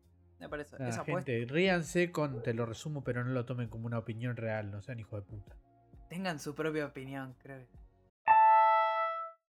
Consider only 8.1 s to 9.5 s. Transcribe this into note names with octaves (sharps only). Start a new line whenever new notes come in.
E5 A5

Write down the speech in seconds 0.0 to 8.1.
Me parece. Nada, esa gente, ríanse con, te lo resumo, pero no lo tomen como una opinión real, no sean hijo de puta. Tengan su propia opinión, creo.